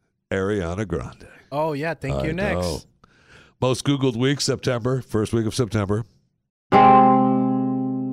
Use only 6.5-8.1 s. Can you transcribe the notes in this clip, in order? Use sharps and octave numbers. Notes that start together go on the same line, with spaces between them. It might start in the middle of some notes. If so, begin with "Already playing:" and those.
C3 G#3 C4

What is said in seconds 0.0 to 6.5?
Ariana Grande. Oh, yeah. Thank you. I Next. know. Most Googled week, September, first week of September.